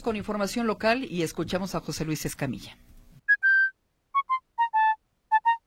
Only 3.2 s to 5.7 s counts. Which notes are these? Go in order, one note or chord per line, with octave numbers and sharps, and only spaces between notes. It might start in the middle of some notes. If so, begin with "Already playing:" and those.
G#6
G6
C#6
C6
A#5
A5
A5
A#5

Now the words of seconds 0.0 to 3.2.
con información local y escuchamos a José Luis Escamilla.